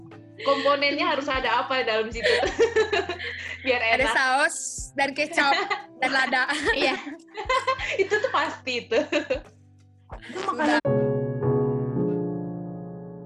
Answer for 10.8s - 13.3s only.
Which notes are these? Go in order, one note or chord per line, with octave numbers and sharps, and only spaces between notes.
C#2 B2 G#3 C#5
C#2 B2 G#3
D3 F3 G#3